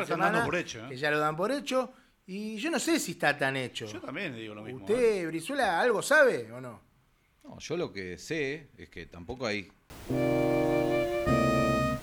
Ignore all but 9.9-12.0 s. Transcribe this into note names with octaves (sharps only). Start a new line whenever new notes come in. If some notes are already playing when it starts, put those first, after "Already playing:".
C3 D#3 F4 D5
C#2 A2 C3 A#3 D#5